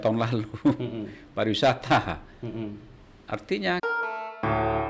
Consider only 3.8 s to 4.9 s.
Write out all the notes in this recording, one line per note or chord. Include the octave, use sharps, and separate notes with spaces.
A#4
A3
D2 A2 G4